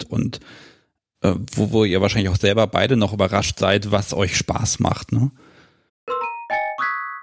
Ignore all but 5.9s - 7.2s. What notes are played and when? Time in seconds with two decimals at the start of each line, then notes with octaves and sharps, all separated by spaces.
6.08 A#4 B4 C6 E6
6.21 A#5 D#7
6.50 D#5 G5 G#5 A6 C#7
6.78 C#6 D#6 E6 F#6 G#6 B6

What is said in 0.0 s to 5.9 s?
und äh, wo, wo ihr wahrscheinlich auch selber beide noch überrascht seid, was euch Spaß macht, ne?